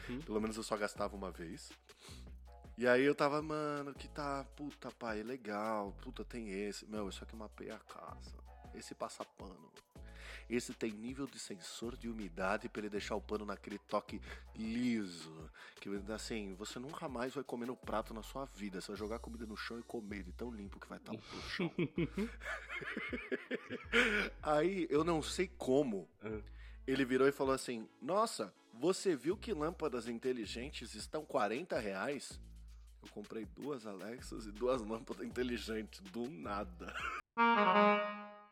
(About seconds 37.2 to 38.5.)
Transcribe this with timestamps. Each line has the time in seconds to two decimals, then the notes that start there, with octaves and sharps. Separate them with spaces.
37.38 A#3
37.56 G#3
37.65 F#3
37.74 G#3